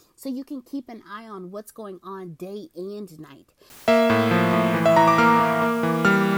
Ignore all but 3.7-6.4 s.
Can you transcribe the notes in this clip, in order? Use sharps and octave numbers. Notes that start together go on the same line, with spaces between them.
A#3 E5
A2
F3
A2
E3
E5
E3 A#5
D6
A#3 F6
A#3
A#3
E3
G3 F6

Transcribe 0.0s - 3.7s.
so you can keep an eye on what's going on day and night.